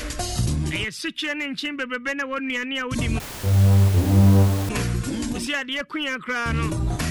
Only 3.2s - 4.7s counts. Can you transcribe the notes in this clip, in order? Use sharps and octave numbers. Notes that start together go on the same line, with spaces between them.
G2
F2
G2